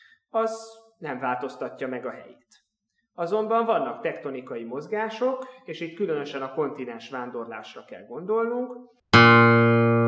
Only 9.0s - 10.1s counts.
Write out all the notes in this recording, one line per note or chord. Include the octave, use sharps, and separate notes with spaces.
A#2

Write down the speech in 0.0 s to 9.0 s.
az nem változtatja meg a helyét. Azonban vannak tektonikai mozgások, és itt különösen a kontinens vándorlásra kell gondolnunk,